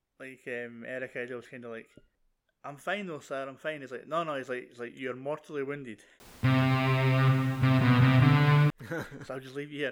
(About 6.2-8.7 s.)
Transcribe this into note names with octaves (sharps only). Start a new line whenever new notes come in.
C3
C3
B2
C3
D3